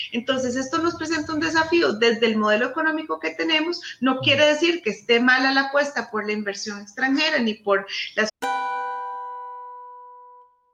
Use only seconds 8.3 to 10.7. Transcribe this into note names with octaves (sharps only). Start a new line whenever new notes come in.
B4 G5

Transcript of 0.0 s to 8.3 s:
Entonces, esto nos presenta un desafío desde el modelo económico que tenemos. No quiere decir que esté mala la apuesta por la inversión extranjera, ni por las